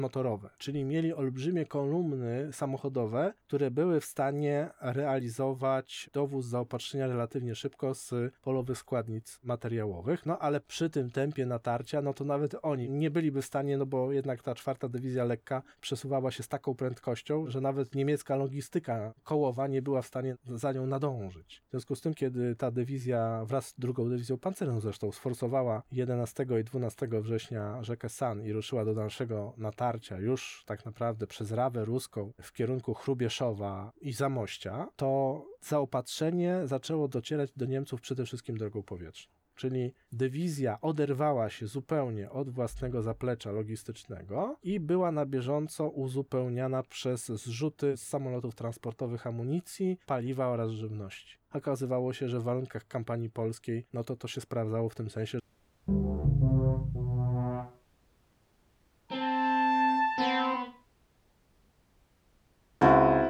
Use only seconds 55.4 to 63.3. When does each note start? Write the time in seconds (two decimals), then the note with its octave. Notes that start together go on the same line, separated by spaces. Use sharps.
55.88 D2 G3
56.23 A1 C#3
56.41 C3
56.95 B2
59.12 C4 A5
60.18 B3 C4 B4
62.81 C#2 C4 E4 F#4